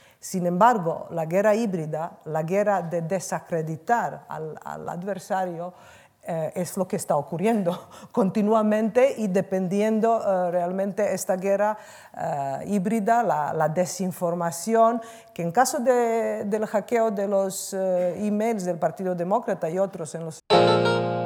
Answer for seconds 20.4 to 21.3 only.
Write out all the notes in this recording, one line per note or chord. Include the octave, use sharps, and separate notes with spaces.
A#2 F3 G#3 A4
A4
A#4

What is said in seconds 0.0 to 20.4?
Sin embargo, la guerra híbrida, la guerra de desacreditar al, adversario, eh, es lo que está ocurriendo continuamente y dependiendo uh, realmente esta guerra eh, híbrida, la, desinformación, que en caso del hackeo de los emails del Partido Demócrata y otros en los